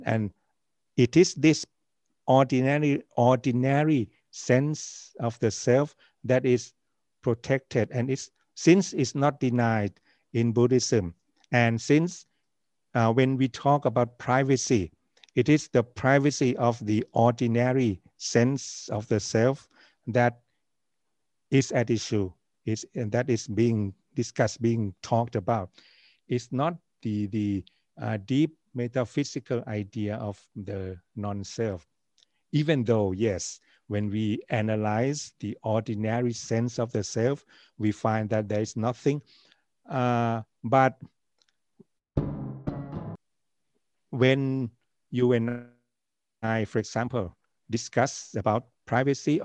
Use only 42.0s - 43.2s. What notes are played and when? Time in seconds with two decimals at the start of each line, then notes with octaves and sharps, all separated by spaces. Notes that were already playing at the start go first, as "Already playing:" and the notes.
42.17 C3 D#3 G#3 C4
42.67 C#3 C#4
42.94 G#2 E3 G3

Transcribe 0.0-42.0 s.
and it is this ordinary, ordinary sense of the self that is protected. And it's, since it's not denied in Buddhism, and since uh, when we talk about privacy, it is the privacy of the ordinary sense of the self that is at issue is and that is being discussed being talked about. It's not the the uh, deep metaphysical idea of the non-self. Even though yes when we analyze the ordinary sense of the self we find that there is nothing uh, but